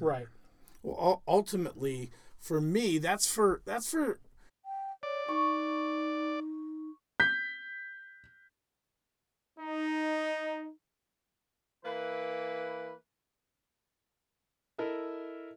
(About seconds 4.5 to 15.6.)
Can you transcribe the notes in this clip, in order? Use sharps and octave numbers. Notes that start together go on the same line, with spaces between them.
G5
C#5 D5
D#4 C#6
G6 B6
D#4
E3 A#3 B4
E4 A4 A#4 D#5 E5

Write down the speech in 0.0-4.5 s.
it. right Well, ultimately, for me, that's for that's for.